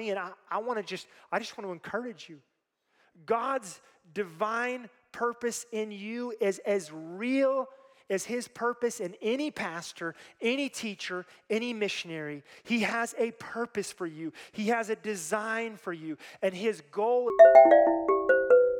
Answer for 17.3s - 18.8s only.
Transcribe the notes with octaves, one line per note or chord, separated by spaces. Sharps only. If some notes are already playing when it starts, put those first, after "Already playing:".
Already playing: G4
E5
C5
E5 G5
E4
D5 F5
E4
G4
C5
B4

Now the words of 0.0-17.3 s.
me? And I, I want to just, I just want to encourage you. God's divine purpose in you is as real as his purpose in any pastor, any teacher, any missionary. He has a purpose for you, he has a design for you, and his goal